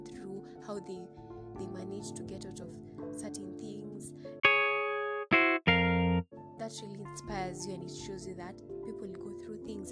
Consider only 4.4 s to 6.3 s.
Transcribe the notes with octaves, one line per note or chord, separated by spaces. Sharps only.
G#4 C#5
E4 F#4 C5
F2 A#4 F5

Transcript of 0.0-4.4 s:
through, how they they manage to get out of certain things